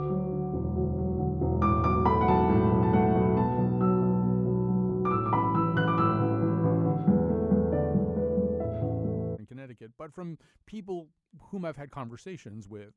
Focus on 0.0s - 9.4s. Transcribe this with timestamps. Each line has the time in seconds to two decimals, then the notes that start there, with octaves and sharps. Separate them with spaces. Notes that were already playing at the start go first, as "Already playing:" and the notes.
Already playing: D2 D6
0.09 F#3
0.32 D3
0.53 E1
0.76 D2
0.98 F#3
1.18 D3
1.41 E1
1.62 A2 D6
1.84 B1 D6
2.05 A3 B5
2.21 F#5
2.28 B1 A5
2.49 A2
2.71 B1
2.83 A5
2.93 A3 F#5
3.15 B1
3.37 B2 A5
3.58 B1
3.80 F#3 E6
4.02 B1
4.24 B2
4.46 B1
4.67 F#3
4.89 B1
5.05 D6
5.10 A2 E6
5.26 D6
5.33 A1 B5
5.55 E3 E6
5.76 A1 F#6
5.88 D6
5.98 A2 E6
6.20 A1
6.42 E3
6.63 A1
6.85 D3
7.08 E2
7.29 A3
7.51 E2
7.72 D3 D5
7.95 E2
8.16 A3 B4
8.37 E2
8.60 A2 E5
8.81 A1
9.04 A3